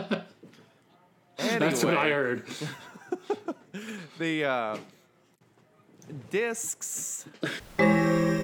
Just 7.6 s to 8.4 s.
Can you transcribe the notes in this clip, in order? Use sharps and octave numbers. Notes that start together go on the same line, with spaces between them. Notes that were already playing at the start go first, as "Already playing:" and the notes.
E3 G#3 G4 C5 C#5 A#6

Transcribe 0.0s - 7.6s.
That's what I heard. The uh, discs.